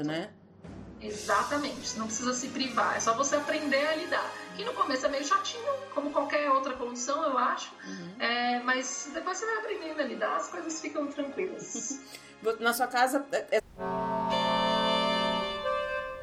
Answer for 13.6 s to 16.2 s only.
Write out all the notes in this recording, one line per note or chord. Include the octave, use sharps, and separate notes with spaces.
C3 F#3 A3
C5 D5
C5 D5